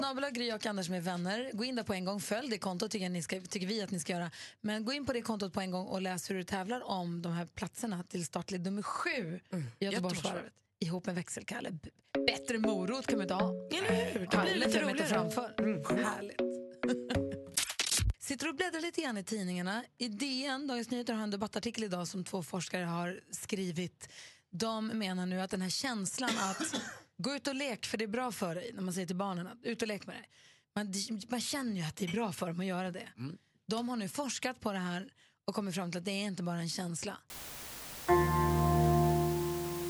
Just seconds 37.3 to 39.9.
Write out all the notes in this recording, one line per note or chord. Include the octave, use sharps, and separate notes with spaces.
D#2 F3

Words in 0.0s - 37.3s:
snabel Gry och Anders med vänner. Gå in där på en gång, följ det kontot tycker, ni ska, tycker vi att ni ska göra. Men gå in på det kontot på en gång och läs hur du tävlar om de här platserna till startled nummer sju i Göteborgsvarvet. Ihop med växelkalle. B- Bättre morot kan man inte ha. Eller hur? Det blir lite roligare. framför. Härligt. Sitter och bläddrar lite grann i tidningarna. I DN, Dagens Nyheter, har en debattartikel idag som två forskare har skrivit. De menar nu att den här känslan att gå ut och lek för det är bra för dig, när man säger till barnen att ut och lek med dig. Man, man känner ju att det är bra för dem att göra det. De har nu forskat på det här och kommit fram till att det är inte bara en känsla.